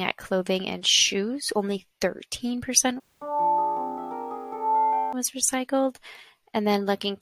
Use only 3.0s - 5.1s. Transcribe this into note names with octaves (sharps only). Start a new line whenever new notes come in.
D4
F3
G#4
C4
E5
A#4
G#4
A4
F5
G5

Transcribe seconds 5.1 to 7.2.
was recycled. And then looking